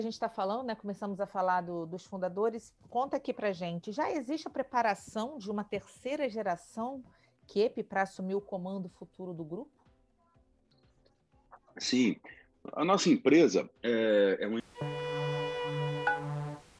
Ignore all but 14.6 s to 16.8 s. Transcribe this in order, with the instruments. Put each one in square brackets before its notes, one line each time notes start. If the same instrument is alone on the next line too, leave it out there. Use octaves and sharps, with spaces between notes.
[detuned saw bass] D3 [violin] B4
[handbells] G#5 F#6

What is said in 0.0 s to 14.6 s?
a gente está falando, né, começamos a falar do, dos fundadores, conta aqui para gente, já existe a preparação de uma terceira geração KEP para assumir o comando futuro do grupo? Sim, a nossa empresa é, é uma